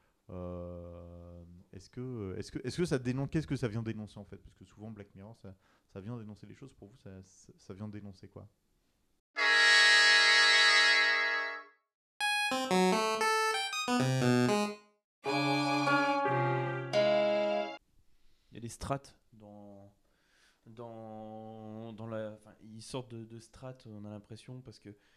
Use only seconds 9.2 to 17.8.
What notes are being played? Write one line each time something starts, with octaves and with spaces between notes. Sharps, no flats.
D4 G#4 A#4 D#5 E5 C#6
G#5
C4
F#3
A3
A4
G5
D#6
B3
C3
B2
G#3
C#3 D4 G#5 D6
C#4
C3 F3 G4
G#3 E4 F5